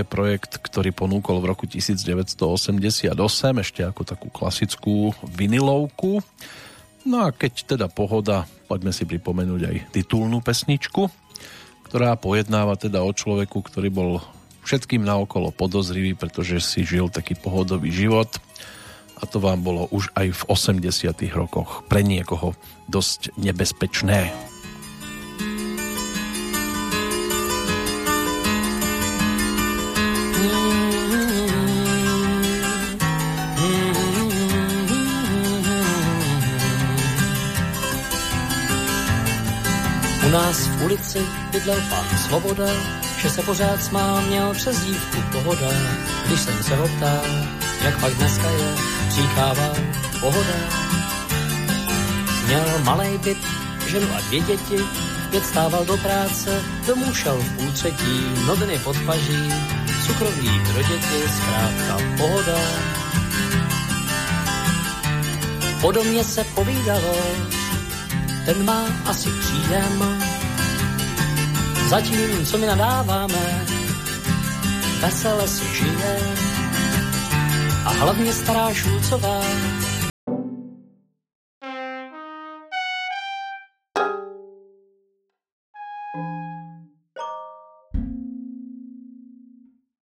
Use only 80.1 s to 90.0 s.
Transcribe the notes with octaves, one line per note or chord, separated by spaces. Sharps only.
B2 D#3 G3 B3 C4 A4
C4
D#4
F#5
G5
G3 G#4
G#5
E3 D4
C5 D#5 A#5 D6
A#3 C4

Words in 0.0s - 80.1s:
projekt, ktorý ponúkol v roku 1988 ešte ako takú klasickú vinilovku. No a keď teda Pohoda, poďme si pripomenúť aj titulnú pesničku ktorá pojednáva teda o človeku, ktorý bol všetkým naokolo podozrivý, pretože si žil taký pohodový život a to vám bolo už aj v 80 rokoch pre niekoho dosť nebezpečné. Nás v ulici bydlel pan Svoboda, že se pořád smál, měl přes dívku pohoda. Když jsem se ho ptal, jak pak dneska je, říkával pohoda. Měl malý byt, ženu a dvě děti, pět stával do práce, domů šel v půl třetí, noviny pod paží, cukroví pro děti, zkrátka pohoda. Podobně se povídalo, ten má asi příjem. Zatím, co mi nadáváme, vesele si žije. A hlavně stará Šulcová